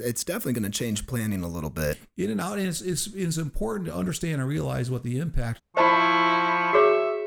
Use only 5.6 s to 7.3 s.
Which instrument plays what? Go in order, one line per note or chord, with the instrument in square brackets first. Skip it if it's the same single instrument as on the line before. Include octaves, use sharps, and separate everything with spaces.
[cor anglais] F3 [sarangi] E4 [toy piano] C5 A5 B5 [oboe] C#6
[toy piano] F#4 G#4 C#5 [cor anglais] E5